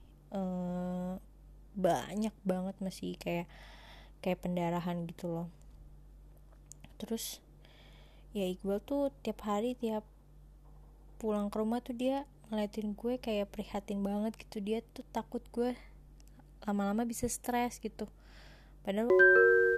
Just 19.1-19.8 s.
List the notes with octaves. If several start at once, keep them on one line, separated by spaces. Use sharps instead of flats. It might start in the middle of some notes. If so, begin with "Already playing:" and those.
Already playing: F#4 C#5
G6
A#4